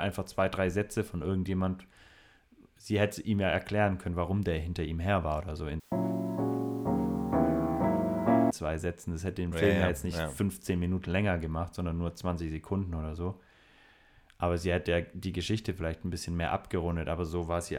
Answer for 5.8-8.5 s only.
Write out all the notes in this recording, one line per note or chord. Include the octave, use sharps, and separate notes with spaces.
A#2 F#3 C#4 E4
A#2 G#3 C#4 F#4
D#2 C#3 F#3 A#3
D#2 C#3 E3 B3 E4
G#2 F#3 A#3 E4
A#2 A#3 C#4 E4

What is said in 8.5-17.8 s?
zwei Sätzen. Das hätte den Film ja, ja, jetzt nicht ja. 15 Minuten länger gemacht, sondern nur 20 Sekunden oder so. Aber sie hat ja die Geschichte vielleicht ein bisschen mehr abgerundet, aber so war sie